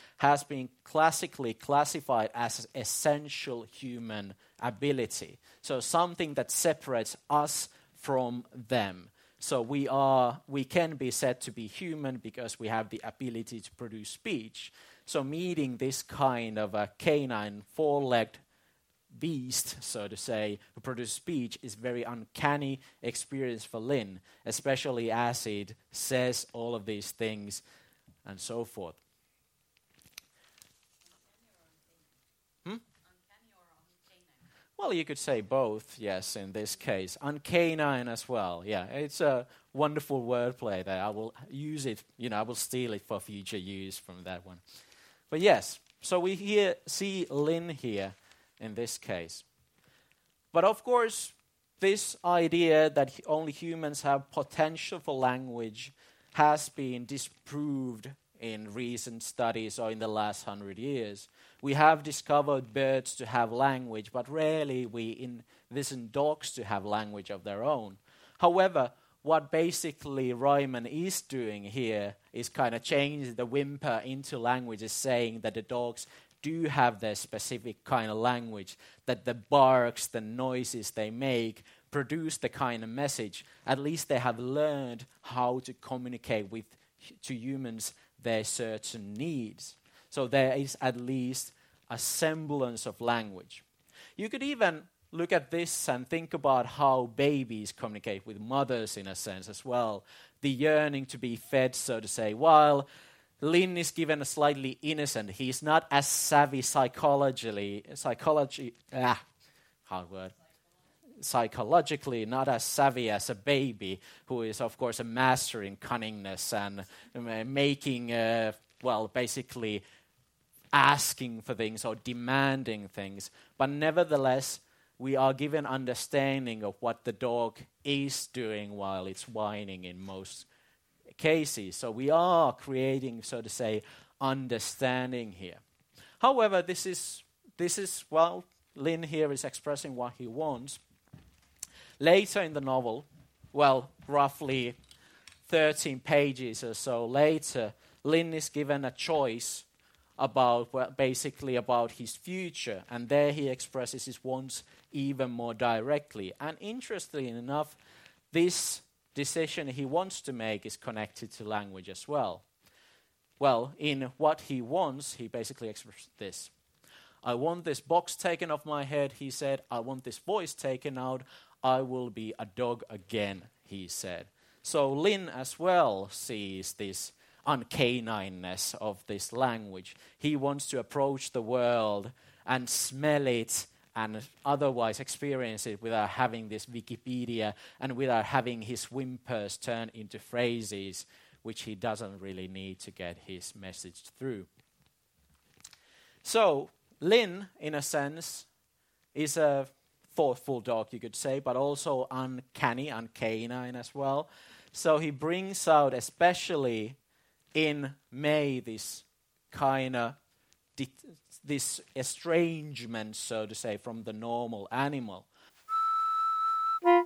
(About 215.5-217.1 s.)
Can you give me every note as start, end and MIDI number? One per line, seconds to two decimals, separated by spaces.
215.70 216.77 88
216.85 216.98 65
216.85 217.00 83